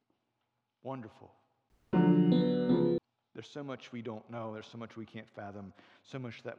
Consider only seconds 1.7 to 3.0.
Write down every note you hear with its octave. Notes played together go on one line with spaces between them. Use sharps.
D3 F3 F#3
B3
C#3 F3 B3